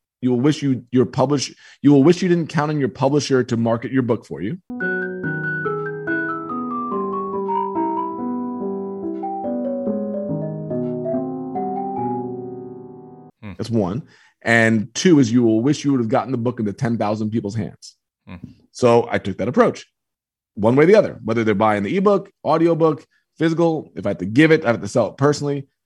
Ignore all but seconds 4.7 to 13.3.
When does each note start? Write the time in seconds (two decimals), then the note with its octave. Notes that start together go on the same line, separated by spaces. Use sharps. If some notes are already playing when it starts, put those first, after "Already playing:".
Already playing: B3
4.80 F#3 F#6
5.02 G6
5.23 D#3 F#6
5.44 F#6
5.65 G#4 E6
5.86 G6
6.07 E4 F#6
6.29 E6
6.49 B3 D#6
6.71 D6
6.91 G3 C6
7.13 C#6
7.33 G3 B5
7.48 A#5
7.55 B5
7.75 E4 A#5
7.97 B5
8.18 B3
8.60 G3
9.03 E4
9.23 G5
9.44 B3 D5
9.65 C#5
9.86 G#3 C#5
10.14 D5
10.29 D#3
10.42 D#5
10.70 B2 D#5
11.05 E5
11.12 C4 F5
11.55 G3 F#5
11.76 G5
11.96 B2 G#5